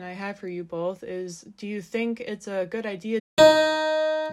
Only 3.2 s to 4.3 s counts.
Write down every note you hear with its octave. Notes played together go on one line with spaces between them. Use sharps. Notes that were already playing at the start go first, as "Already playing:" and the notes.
D#4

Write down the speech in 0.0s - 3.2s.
I have for you both is do you think it's a good idea